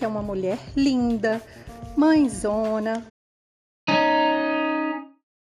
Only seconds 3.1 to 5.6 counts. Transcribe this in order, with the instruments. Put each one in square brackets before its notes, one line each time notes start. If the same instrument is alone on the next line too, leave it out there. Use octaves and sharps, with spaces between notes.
[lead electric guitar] C#4 D#4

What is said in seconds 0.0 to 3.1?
é uma mulher linda, mãezona,